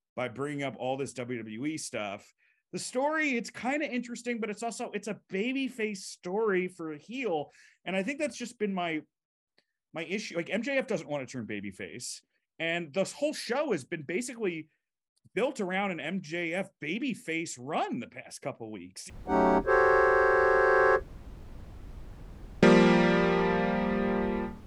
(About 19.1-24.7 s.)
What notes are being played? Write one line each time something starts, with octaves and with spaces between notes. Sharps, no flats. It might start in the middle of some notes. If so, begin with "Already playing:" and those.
F#3 A3 C#4 D#4 G4 F#5
F#4 G4 A4 C5 C#5
F3 G3 A#3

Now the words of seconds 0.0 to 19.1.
by bringing up all this WWE stuff the story it's kind of interesting but it's also it's a baby face story for a heel. And i think that's just been my my issue. Like mjf doesn't want to turn baby face and this whole show has been basically built around an mjf baby face run the past couple weeks.